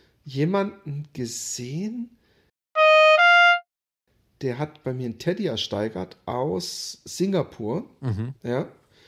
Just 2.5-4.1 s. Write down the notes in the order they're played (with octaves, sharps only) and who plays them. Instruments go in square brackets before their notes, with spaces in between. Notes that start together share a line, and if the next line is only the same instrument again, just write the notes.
[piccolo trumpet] D#5
F5